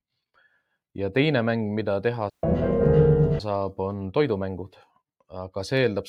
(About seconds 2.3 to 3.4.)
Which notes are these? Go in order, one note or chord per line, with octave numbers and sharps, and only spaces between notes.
F1 E2 B2 G3 B4 C#5
A#4 C5
F1 D#2 D3 G#4 A#4
C3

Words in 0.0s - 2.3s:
Ja teine mäng, mida teha